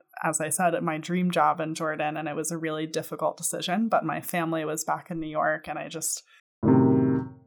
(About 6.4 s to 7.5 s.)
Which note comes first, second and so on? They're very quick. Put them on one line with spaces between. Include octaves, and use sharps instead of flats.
A2 D#3 C3 F#2